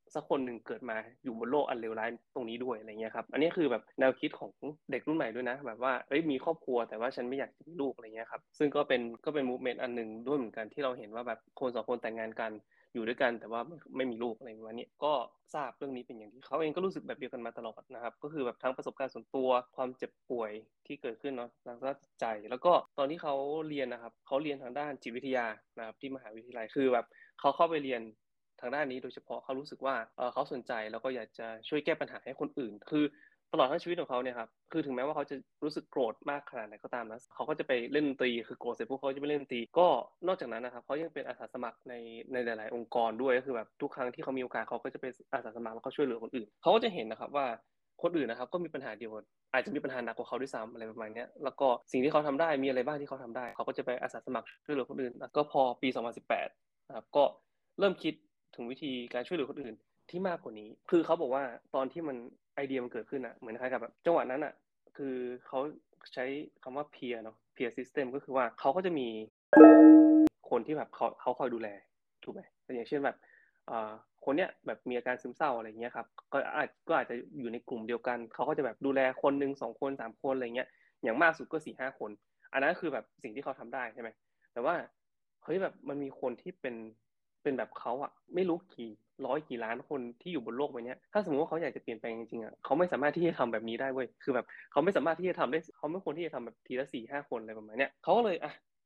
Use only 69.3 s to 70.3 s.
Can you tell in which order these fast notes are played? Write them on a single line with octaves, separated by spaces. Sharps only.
D5 D#4 A#4 E5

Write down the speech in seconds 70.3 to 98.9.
คนที่แบบเขาเขาคอยดูแลถูกไหมอย่างเช่นแบบคนเนี้ยแบบมีอาการซึมเศร้าอะไรเงี้ยครับก็อาจก็อาจจะอยู่ในกลุ่มเดียวกัน เขาก็จะแบบดูแลคนหนึ่งสองคนสามคนอะไรเงี้ยอย่างมากสุดก็สี่ห้าคนอันนั้นคือแบบสิ่งที่เขาทำได้ใช่ไหมแต่ว่าเฮ้ยแบบมันมีคนที่เป็นเป็นแบบเขาอะไม่รู้กี่ร้อยกี่ล้านคนที่อยู่บนโลกใบนี้ถ้าสมมติว่าเขาอยากจะเปลี่ยนแปลงจริงๆอะเขาไม่สามารถที่จะทำแบบนี้ได้เว้ยคือแบบเขาไม่สามารถที่จะทำได้เขาไม่ควรที่จะทำแบบทีละสี่ห้าคนอะไรประมาณเนี้ยเขาก็เลยอะ